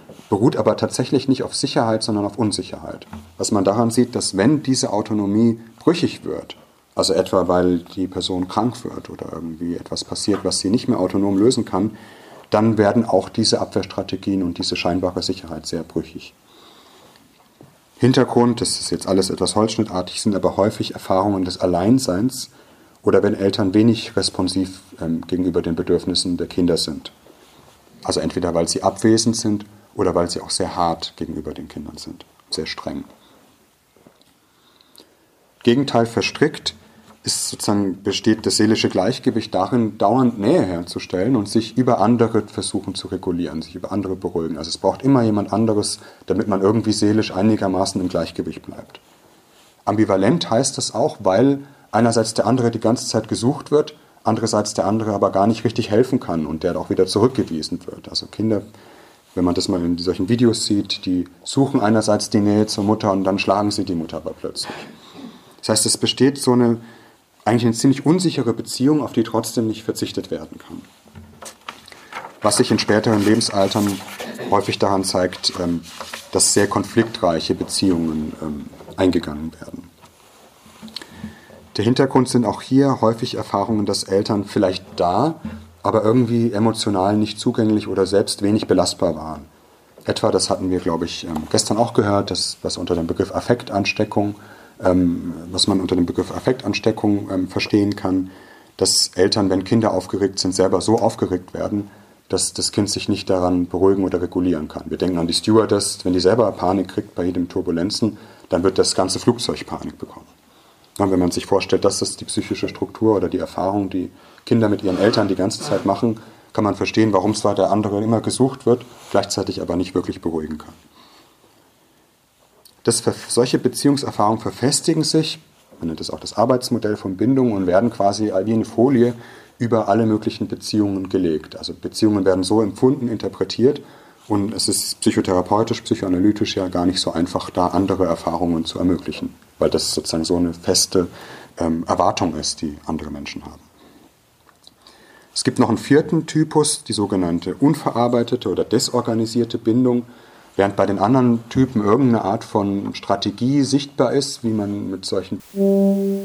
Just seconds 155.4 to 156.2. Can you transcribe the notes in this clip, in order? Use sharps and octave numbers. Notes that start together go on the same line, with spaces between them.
G3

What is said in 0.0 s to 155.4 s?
beruht aber tatsächlich nicht auf Sicherheit, sondern auf Unsicherheit. Was man daran sieht, dass wenn diese Autonomie brüchig wird, also etwa weil die Person krank wird oder irgendwie etwas passiert, was sie nicht mehr autonom lösen kann, dann werden auch diese Abwehrstrategien und diese scheinbare Sicherheit sehr brüchig. Hintergrund, das ist jetzt alles etwas holzschnittartig, sind aber häufig Erfahrungen des Alleinseins oder wenn Eltern wenig responsiv ähm, gegenüber den Bedürfnissen der Kinder sind. Also entweder weil sie abwesend sind oder weil sie auch sehr hart gegenüber den Kindern sind, sehr streng. Gegenteil verstrickt ist sozusagen besteht das seelische Gleichgewicht darin, dauernd Nähe herzustellen und sich über andere versuchen zu regulieren, sich über andere beruhigen. Also es braucht immer jemand anderes, damit man irgendwie seelisch einigermaßen im Gleichgewicht bleibt. Ambivalent heißt das auch, weil einerseits der andere die ganze Zeit gesucht wird, andererseits der andere aber gar nicht richtig helfen kann und der auch wieder zurückgewiesen wird. Also Kinder, wenn man das mal in solchen Videos sieht, die suchen einerseits die Nähe zur Mutter und dann schlagen sie die Mutter aber plötzlich. Das heißt, es besteht so eine eigentlich eine ziemlich unsichere Beziehung, auf die trotzdem nicht verzichtet werden kann. Was sich in späteren Lebensaltern häufig daran zeigt, ähm, dass sehr konfliktreiche Beziehungen ähm, eingegangen werden. Der Hintergrund sind auch hier häufig Erfahrungen, dass Eltern vielleicht da, aber irgendwie emotional nicht zugänglich oder selbst wenig belastbar waren. Etwa, das hatten wir, glaube ich, ähm, gestern auch gehört, das, was unter dem Begriff Affektansteckung ähm, was man unter dem Begriff Affektansteckung ähm, verstehen kann, dass Eltern, wenn Kinder aufgeregt sind, selber so aufgeregt werden, dass das Kind sich nicht daran beruhigen oder regulieren kann. Wir denken an die Stewardess, wenn die selber Panik kriegt bei jedem Turbulenzen, dann wird das ganze Flugzeug Panik bekommen. Und wenn man sich vorstellt, das ist die psychische Struktur oder die Erfahrung, die Kinder mit ihren Eltern die ganze Zeit machen, kann man verstehen, warum zwar der andere immer gesucht wird, gleichzeitig aber nicht wirklich beruhigen kann. Das, solche Beziehungserfahrungen verfestigen sich, man nennt es auch das Arbeitsmodell von Bindung und werden quasi wie eine Folie über alle möglichen Beziehungen gelegt. Also Beziehungen werden so empfunden, interpretiert und es ist psychotherapeutisch, psychoanalytisch ja gar nicht so einfach, da andere Erfahrungen zu ermöglichen, weil das sozusagen so eine feste ähm, Erwartung ist, die andere Menschen haben. Es gibt noch einen vierten Typus, die sogenannte unverarbeitete oder desorganisierte Bindung. Während bei den anderen Typen irgendeine Art von Strategie sichtbar ist, wie man mit solchen